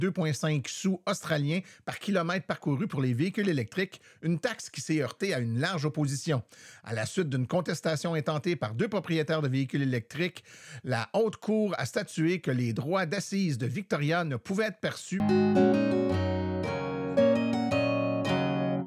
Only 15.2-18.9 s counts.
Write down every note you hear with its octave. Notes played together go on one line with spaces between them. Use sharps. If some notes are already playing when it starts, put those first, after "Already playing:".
Already playing: G#2 D#3 G#3
F#4
A#2 G#3 C#4 F#4
D#4
F#4
F#2 F#3 D#4
D#2 C#3 F#3 C#4 A#4
A#2 A#3 C#4 C#5
D#5
F#5
A#2 F#3 C#4 D#5
D#2 C#3 F#3 D#5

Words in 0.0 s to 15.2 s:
2,5 sous australiens par kilomètre parcouru pour les véhicules électriques, une taxe qui s'est heurtée à une large opposition. À la suite d'une contestation intentée par deux propriétaires de véhicules électriques, la Haute Cour a statué que les droits d'assises de Victoria ne pouvaient être perçus